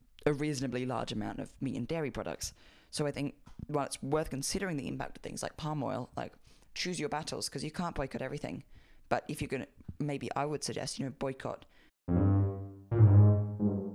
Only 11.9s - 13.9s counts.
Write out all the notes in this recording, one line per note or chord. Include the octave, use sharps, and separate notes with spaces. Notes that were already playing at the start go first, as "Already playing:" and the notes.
F2
G2
A#2
G#2
G2
G#2
G#2
G2